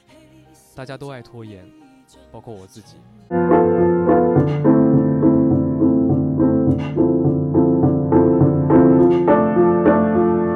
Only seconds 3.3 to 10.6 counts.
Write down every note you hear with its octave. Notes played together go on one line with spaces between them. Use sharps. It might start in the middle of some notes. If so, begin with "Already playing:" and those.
Already playing: F3 B3 F4
B3 F4 A4
F3
B3 F4 A4
D3
A3 C4 E4
D3
A3 C4 E4
D3
A3 C4 E4
D3
A3 C4 E4
D3
F3 C4 E4 A4
D3
F3 C4 E4 A4
D3
F3 C4 E4 A4
D3
F3 C4 E4 A4
F3
A3 D4 A4
F3
A3 D4 A4
F3